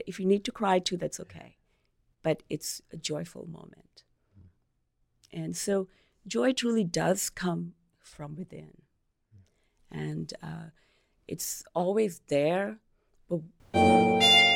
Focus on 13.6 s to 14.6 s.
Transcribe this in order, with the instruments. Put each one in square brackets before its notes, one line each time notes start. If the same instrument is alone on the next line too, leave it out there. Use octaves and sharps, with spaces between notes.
[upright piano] A2 F#3 A#3 D#4 [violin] G5
[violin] F5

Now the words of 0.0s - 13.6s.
If you need to cry too, that's okay. But it's a joyful moment. And so joy truly does come from within. And uh, it's always there, but